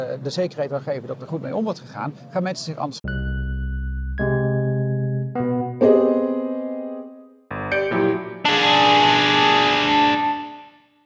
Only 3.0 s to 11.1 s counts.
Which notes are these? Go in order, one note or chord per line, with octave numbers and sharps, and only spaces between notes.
C2 F#6
C3 G#3 G#6
B2 B3
B3 C4 G4 G#4 D#5
G1
G4 D5 G6 C#7 D7
A#2 F3 F#3 E4 G4
D4 G#4